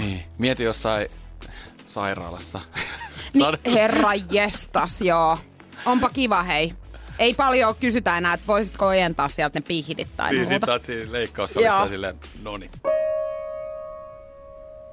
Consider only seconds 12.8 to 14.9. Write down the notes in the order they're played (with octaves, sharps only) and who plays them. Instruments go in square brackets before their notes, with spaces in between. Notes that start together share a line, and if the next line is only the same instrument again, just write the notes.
[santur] C#5 D#5